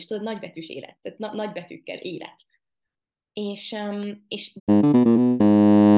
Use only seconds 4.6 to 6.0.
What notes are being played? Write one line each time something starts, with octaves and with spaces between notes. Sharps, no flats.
G#2
D3
B2
A#2
B2
G#2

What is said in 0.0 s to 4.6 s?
és tudod, nagybetűs élet, tehát na- nagybetűkkel élet. És, és